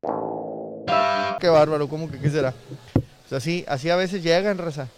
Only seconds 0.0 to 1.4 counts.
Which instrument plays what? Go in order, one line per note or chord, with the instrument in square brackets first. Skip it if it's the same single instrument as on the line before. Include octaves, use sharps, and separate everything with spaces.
[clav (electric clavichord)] A1 D#2
[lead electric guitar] G3 B4 [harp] E5 F5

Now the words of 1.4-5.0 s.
qué bárbaro. ¿Cómo que qué será? Pues así, así a veces llegan, raza.